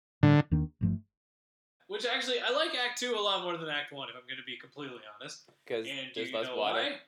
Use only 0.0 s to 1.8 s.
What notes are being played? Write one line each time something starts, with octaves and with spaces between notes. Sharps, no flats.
A2 D3 G3 D4
D#2 D#3 A#3 D4
G1 G2 F3 A3